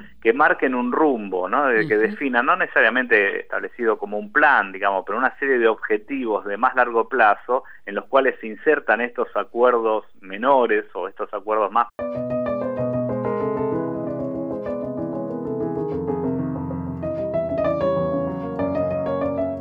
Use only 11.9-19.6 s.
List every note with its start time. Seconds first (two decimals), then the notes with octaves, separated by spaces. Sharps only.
11.99 B3 D5
12.15 B2 D#5
12.30 B2 D#5
12.46 G#3 D5
12.61 B3 C5
12.77 B2 D#5
12.93 B2 D#5
13.09 G#3 C5
13.25 G#3 A#4
13.40 C3 A4
13.56 C3 A4
13.72 E3 B4
13.88 G#3
13.94 D#5
14.03 C3 D5
14.19 C3 C#5
14.34 E3 C#5
14.51 G#3 C5
14.66 B3 D5
14.82 C3 D#5
14.97 E3 D5
15.13 G#3 C#5
15.29 B3 A#4
15.45 C3 A4
15.60 E3 G#4
15.76 D#3 G#4
15.91 F2 A4
16.08 F2 G#4
16.23 C3 A#4
16.39 D#3
16.55 F2
16.70 F2
16.87 C3
17.02 E3 D#5
17.17 G3 D#5
17.34 E2 E5
17.49 C#3 E5
17.58 D#5
17.64 E3 D5
17.81 G3 C#5
17.96 E2
18.12 C#3
18.27 F#3
18.43 A#3
18.59 F#2 D5
18.75 C#3 D#5
18.90 F#3 D#5
19.06 A#3 C#5
19.21 F#2 D5
19.37 C#3 E5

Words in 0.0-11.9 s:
que marquen un rumbo, ¿no? que definan, no necesariamente establecido como un plan, digamos, pero una serie de objetivos de más largo plazo en los cuales se insertan estos acuerdos menores o estos acuerdos más